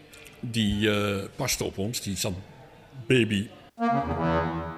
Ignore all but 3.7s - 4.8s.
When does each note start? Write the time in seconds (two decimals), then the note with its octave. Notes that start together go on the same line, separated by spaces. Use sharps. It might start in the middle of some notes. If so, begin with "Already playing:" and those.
3.80 A#3
3.91 C#3
4.02 E2
4.13 E2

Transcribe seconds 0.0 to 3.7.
die eh, paste op ons, die zat baby